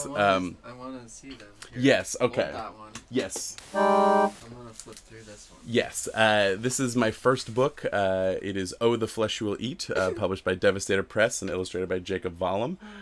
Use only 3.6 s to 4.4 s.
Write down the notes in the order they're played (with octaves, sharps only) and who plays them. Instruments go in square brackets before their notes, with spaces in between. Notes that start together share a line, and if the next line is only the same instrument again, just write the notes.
[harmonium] G3 G#3 D#4 D5 G5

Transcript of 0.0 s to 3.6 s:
I wanna, Um, I want to see them. Here, yes, okay. that one. yes.